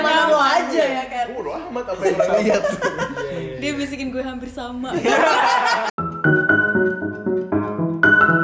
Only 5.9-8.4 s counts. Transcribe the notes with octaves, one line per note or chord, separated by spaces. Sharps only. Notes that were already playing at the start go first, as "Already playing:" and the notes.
E2 E6
D#3 F#3 F#6
G#2 F#6
F#3
G#2
F#3
G#2
E3
G#2 F#6
E6
E3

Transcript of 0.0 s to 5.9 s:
mana lo aja ya kan? Gue bodo amat apa yang orang lihat. Dia bisikin gue hampir sama.